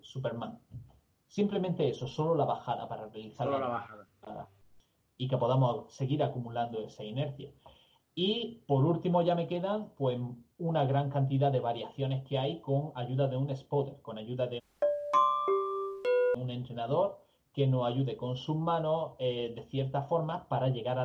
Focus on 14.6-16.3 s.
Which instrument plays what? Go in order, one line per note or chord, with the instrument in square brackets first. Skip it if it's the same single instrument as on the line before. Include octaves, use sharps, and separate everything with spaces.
[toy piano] D5
[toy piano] C6 [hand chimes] D6
[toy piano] G4
[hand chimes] B4